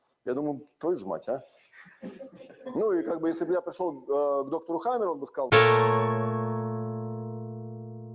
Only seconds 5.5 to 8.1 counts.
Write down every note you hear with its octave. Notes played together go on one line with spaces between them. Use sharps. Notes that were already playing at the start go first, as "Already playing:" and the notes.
A#2 A3 A#4 C#5 A5